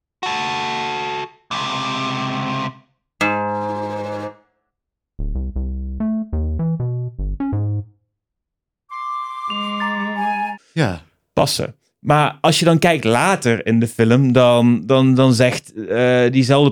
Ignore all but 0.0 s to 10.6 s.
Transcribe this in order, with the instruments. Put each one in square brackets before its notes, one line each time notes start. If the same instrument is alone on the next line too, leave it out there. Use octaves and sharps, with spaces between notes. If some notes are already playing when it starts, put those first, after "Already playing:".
[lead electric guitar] F#4 A4
C#2 C3
[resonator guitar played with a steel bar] G#2
[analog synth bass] D1
C2
C2
A3
D#2
E3
B2
G1
C#4
G#2
[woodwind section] C6 D6
[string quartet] G#3 [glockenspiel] F7
[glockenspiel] A#5 A6
[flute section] G#5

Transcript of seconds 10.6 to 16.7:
Ja, passen. Maar als je dan kijkt later in de film, dan, dan, dan zegt eh, diezelfde